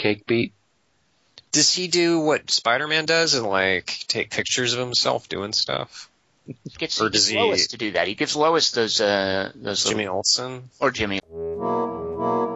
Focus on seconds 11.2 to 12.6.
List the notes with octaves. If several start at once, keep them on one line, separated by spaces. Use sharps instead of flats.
E2
B2 F#3 A#3 E4
E2
B2 F#3 A#3 E4